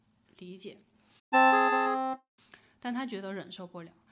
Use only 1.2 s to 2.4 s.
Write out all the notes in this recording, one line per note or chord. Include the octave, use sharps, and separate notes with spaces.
C4 A5
G#4
C4